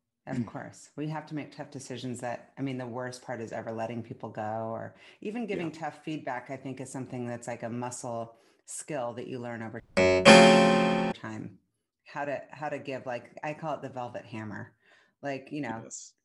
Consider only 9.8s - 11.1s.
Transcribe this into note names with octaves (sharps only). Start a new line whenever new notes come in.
F#2
C#3 F3 F#3 A3 C4 F4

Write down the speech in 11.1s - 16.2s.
time. How to how to give like I call it the velvet hammer. Like, you know, yes.